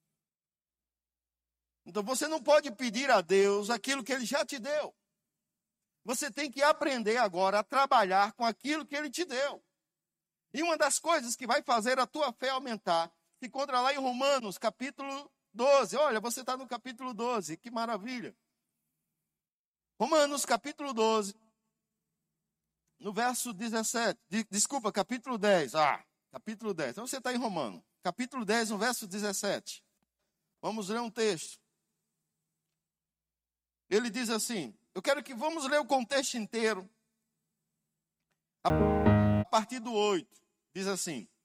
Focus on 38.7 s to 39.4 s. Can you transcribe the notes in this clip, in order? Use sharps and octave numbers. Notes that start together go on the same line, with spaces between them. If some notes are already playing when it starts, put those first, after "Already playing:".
Already playing: D#2 D#3
G#3
G#2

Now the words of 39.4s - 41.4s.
partir do 8. Diz assim: